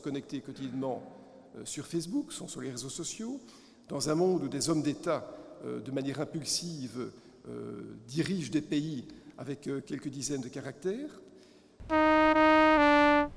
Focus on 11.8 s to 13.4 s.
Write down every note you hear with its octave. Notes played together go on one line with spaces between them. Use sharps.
D#4
D#4
D4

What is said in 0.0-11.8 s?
connectées quotidiennement euh, sur Facebook, sont sur les réseaux sociaux, dans un monde où des hommes d'État, euh, de manière impulsive, euh, dirigent des pays avec quelques dizaines de caractères